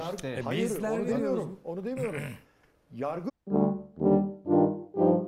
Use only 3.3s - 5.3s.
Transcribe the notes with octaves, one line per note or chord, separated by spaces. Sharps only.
D2 D3 G3
D#2 D3 G3
G2 D#3 G3 D4 F4
G2 F3 D#4 G4